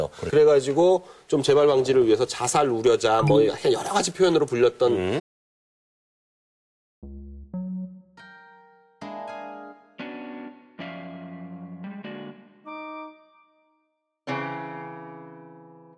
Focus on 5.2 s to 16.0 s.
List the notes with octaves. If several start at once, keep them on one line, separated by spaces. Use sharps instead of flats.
C#2
F#3
A#4 G5
G#3 A#3 D4 E4 G#4
G#4 F5 G#5
B3 C#4 D4 F#4
F#2 F3 C#4 D5 E5 F5
G3 G#3
D3 G#3 A#3 F#4 D5
D#4 D6
C#3 E3 C4 C#4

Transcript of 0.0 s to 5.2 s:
오, 그래. 그래가지고 좀 재발 방지를 위해서 자살 우려자 뭐 하여간 여러 가지 표현으로 불렸던 음.